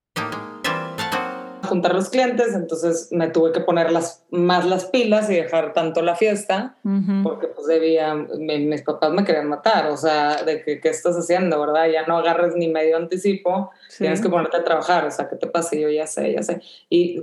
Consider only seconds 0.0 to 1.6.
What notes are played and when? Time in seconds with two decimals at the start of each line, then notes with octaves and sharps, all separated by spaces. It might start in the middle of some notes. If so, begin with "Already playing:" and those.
0.16 A2 A#3 D#4 G4
0.32 G#3
0.64 E3 G3 A#3 C4 F4 E5
0.98 A3 F5 F#5 A5
1.12 F#3 A#3 C4 D#4 F#4